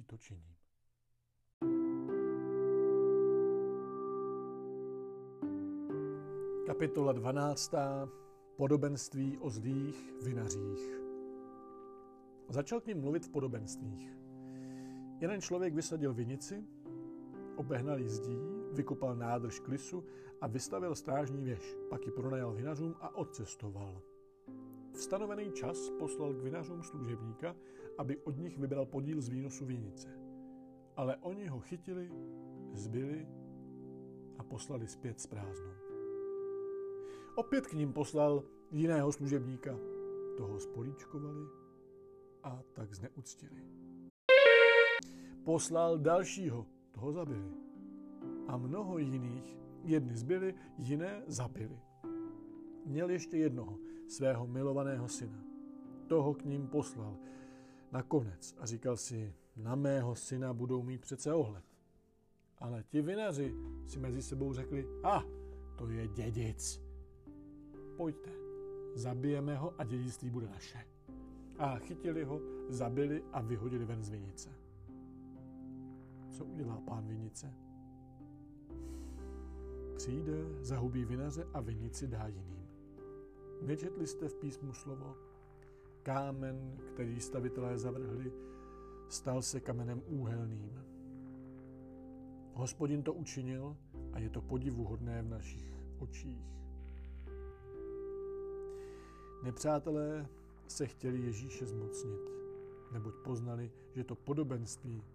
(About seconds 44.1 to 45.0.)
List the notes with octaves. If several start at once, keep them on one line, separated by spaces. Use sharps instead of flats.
C5
C#5
A#4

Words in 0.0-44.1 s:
to činím. Kapitola 12. Podobenství o zlých vinařích. Začal k ním mluvit v podobenstvích. Jeden člověk vysadil vinici, obehnal zdí, vykopal nádrž klisu a vystavil strážní věž. Pak ji pronajal vinařům a odcestoval. V stanovený čas poslal k vinařům služebníka, aby od nich vybral podíl z výnosu vinice. Ale oni ho chytili, zbyli a poslali zpět s prázdnou. Opět k ním poslal jiného služebníka. Toho spolíčkovali a tak zneuctili.